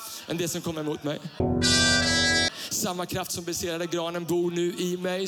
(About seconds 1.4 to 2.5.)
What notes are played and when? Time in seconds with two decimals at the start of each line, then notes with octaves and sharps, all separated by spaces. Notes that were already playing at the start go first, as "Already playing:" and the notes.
Already playing: F#1 E2 B2
1.62 G4 B4
2.01 E4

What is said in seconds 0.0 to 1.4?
än det som kommer emot mig.